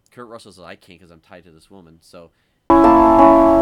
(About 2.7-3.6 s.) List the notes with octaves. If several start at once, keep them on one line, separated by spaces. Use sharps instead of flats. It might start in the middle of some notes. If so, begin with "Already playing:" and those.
Already playing: C#4 E4
A#3 A5
C#4 E4